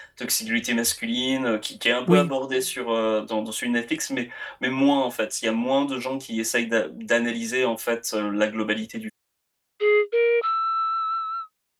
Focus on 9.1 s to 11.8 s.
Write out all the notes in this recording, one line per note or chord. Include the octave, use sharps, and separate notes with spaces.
G#4
A#4
E6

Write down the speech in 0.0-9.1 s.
toxicité masculine, euh, qui, qui est un peu Oui. abordé sur, dans, dans celui de Netflix, mais, mais moins en fait. Il y a moins de gens qui essayent d'a- d'analyser en fait la globalité du